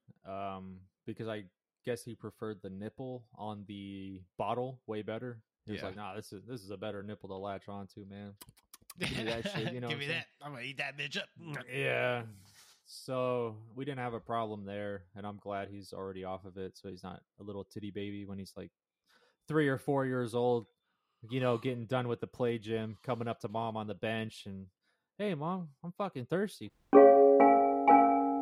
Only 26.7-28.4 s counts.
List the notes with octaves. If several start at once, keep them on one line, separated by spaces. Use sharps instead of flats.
C#4 G#4 C#5 F5
C#4 A#4 F5 G#5
C#4 A#4 F5 G#5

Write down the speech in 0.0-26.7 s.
um, because I guess he preferred the nipple on the bottle way better. He was Yeah. like, "Nah, this is this is a better nipple to latch onto, man." Give me that shit, you know give me that. I'm gonna eat that bitch up. Mm, yeah. So we didn't have a problem there, and I'm glad he's already off of it. So he's not a little titty baby when he's like three or four years old. You know, getting done with the play gym, coming up to mom on the bench, and hey, mom, I'm fucking thirsty.